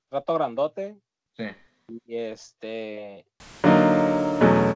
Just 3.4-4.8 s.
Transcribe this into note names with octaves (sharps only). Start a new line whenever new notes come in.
D3 F#3 A#3 D#4
E2 B2 F#3 A3 C#4